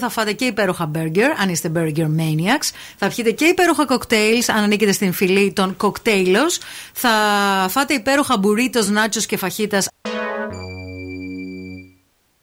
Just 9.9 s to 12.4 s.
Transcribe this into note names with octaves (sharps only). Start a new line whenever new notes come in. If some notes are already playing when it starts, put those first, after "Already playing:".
G#3 A3 B4 C#5 D#5
F#2 D7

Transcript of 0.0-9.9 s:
θα φάτε και υπέροχα burger, αν είστε burger maniacs. Θα πιείτε και υπέροχα cocktails, αν ανήκετε στην φυλή των cocktailers. Θα φάτε υπέροχα burritos, nachos και φαχίτας,